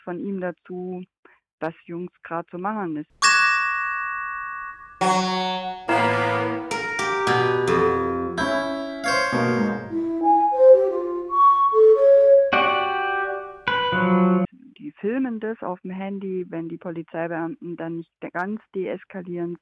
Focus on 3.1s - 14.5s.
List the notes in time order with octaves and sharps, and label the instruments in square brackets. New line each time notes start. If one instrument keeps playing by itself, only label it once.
[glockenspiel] C#6 D6 F#6 G#6 A#6 E7
[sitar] F#3
[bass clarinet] A2 [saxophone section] E3 A#3 [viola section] B3 [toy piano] A#5
[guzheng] A#4
G4
B2
F2
[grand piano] C#4 B5 G6 [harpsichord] E4
[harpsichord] C5 C#5 F5
[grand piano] B2 A#3
G#2
[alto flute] E4
G#5
C5
G4
F4
C#6
A4
C#5
[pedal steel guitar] F#4 G4 D5 F#5
B4
F3 F#3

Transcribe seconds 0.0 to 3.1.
von ihm dazu, was Jungs gerade so machen. Das,